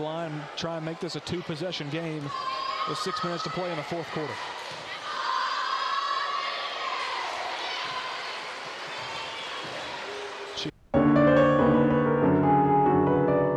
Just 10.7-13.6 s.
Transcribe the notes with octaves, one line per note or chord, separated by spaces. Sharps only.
D#2 D3 C#5
D5
C5
C#5
D#2 D3 B4
B4
B4
A#4
F#2 D3 A4
G#4
G#4
F#2 D3 F#4
B4
D5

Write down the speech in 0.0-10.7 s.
line try and make this a two possession game with six minutes to play in the fourth quarter. She